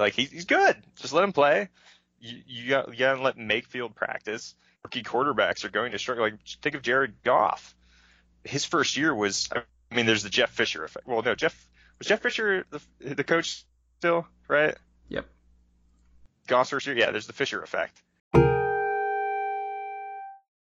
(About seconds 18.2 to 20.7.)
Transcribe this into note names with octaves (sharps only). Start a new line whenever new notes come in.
D2 C3 F3 G#4 A#4 G5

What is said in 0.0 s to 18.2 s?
Like he's he's good. Just let him play. You you got you gotta let Mayfield practice. Rookie quarterbacks are going to struggle. Like think of Jared Goff. His first year was I mean there's the Jeff Fisher effect. Well no Jeff was Jeff Fisher the the coach still right? Yep. Goff's first year yeah there's the Fisher effect.